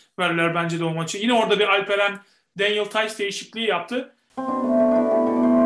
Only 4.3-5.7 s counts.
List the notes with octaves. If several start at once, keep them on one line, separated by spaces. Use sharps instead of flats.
C4
B2 D4
A3
A3
B2 D4 E4
A3 G4
B2 A4
D5
A3 C5